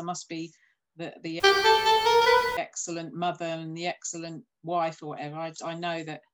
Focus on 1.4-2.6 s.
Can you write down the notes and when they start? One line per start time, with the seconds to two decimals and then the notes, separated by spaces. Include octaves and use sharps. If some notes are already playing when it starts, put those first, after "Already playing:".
1.44 G4
1.64 A4
1.85 A4
2.06 A#4
2.21 A#4
2.26 B4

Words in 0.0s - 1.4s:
i must be the, the